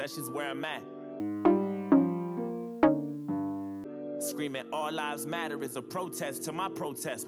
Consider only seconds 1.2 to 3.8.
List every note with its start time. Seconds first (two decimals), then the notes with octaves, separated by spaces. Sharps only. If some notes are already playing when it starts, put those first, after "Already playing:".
Already playing: G#2
1.45 G3 D#4 F4
1.92 F3 C#4 D#4
2.37 A#3
2.83 D3 C#4 D#4
3.28 G2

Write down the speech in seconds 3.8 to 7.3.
Screaming all lives matter is a protest to my protest.